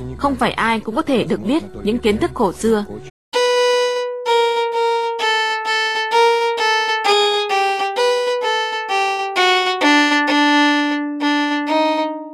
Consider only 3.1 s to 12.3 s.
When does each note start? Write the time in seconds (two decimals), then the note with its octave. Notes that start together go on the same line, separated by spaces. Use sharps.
3.34 B4
4.26 A#4
4.73 A#4
5.19 A4
5.65 A4
6.12 A#4
6.58 A4
7.04 G#4
7.50 G4
7.97 B4
8.42 A4
8.89 G4
9.36 F#4
9.81 D4
10.28 D4
11.21 D4
11.67 D#4